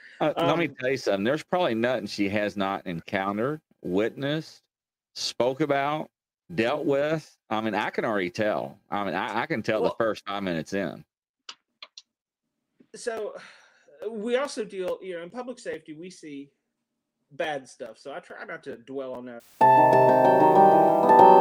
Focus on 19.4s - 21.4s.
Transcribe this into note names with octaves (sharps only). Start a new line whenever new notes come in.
C3 A5
D#3
C3 A5
C3 G5
F#3 G5
D#3
G3 G5
E3
G3
B3
A5
F#3 G5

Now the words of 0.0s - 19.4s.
uh, let me Um, tell you something. There's probably nothing she has not encountered, witnessed, spoke about, dealt with. I mean, I can already tell. I mean, I, I can tell Well- the first five minutes in. So we also deal, you know, in public safety, we see bad stuff. So I try not to dwell on that.